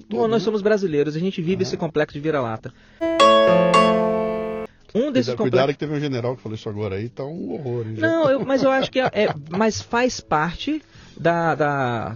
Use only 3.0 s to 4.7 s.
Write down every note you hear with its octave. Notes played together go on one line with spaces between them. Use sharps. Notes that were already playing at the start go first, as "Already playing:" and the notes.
Already playing: E4
A3 C#5
F3
A3 C#5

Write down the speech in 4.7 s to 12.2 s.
Um desses Cuidado, complexos... que teve um general que falou isso agora aí, tá um horror. Hein, não, eu, mas eu acho que é, é, mas faz parte da, da